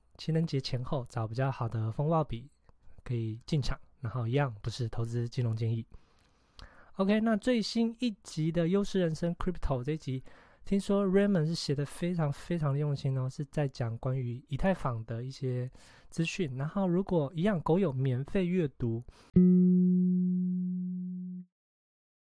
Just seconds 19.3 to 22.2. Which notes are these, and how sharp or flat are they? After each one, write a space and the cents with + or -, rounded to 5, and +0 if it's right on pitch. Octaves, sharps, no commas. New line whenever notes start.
F#3 -35